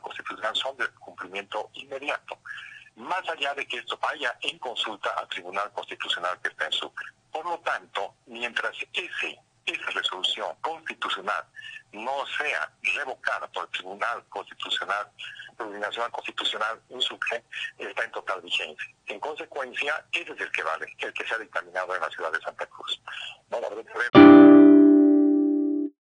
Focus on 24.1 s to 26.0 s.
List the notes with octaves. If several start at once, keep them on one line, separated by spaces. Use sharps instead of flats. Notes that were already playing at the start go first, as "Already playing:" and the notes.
D4 E4 G4 D5